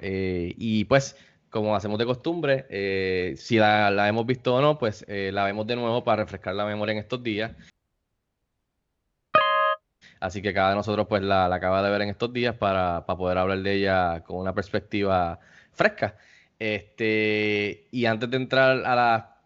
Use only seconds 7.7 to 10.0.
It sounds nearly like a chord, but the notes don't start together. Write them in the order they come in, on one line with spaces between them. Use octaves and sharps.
D#5 C#5 C6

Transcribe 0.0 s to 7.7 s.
eh, y pues, como hacemos de costumbre, eh, si la, hemos visto o no, pues eh, la vemos de nuevo para refrescar la memoria en estos días.